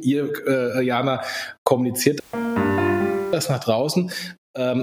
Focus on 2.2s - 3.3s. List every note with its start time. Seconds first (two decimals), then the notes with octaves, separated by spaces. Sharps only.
2.33 A#3
2.56 G2
2.78 F4
3.00 G3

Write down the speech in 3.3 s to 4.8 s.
das nach draußen. Ähm,